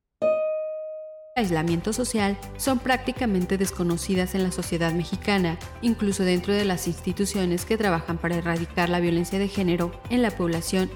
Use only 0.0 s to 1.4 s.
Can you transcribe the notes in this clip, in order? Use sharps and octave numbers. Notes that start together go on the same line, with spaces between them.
D#5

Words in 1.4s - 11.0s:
aislamiento social son prácticamente desconocidas en la sociedad mexicana, incluso dentro de las instituciones que trabajan para erradicar la violencia de género en la población